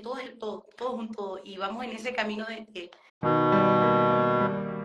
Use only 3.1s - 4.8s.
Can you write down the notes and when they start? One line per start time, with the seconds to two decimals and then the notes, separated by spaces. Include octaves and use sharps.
3.23 B2 D#3
3.52 G3
3.82 A#3
4.11 A#3
4.40 G3